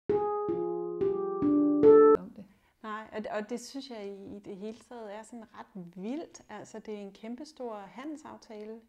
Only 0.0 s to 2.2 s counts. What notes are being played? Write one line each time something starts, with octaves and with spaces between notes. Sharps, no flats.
G#4
F4
G4
D4
A4